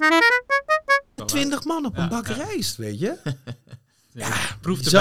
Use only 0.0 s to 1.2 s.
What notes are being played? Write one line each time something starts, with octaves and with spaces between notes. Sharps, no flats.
D#4
E4
A#4
B4
C#5
D#5
C#5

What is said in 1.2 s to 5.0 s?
Met? 20 man op Ja, een bak ja. rijst, weet je? Ja, proefde bizar.